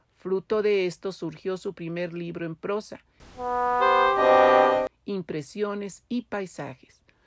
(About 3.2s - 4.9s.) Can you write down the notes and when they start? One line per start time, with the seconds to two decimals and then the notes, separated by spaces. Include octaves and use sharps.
3.38 B3
3.81 G4 C5
4.17 B2 C4 D4 D#5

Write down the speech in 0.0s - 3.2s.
fruto de esto surgió su primer libro en prosa,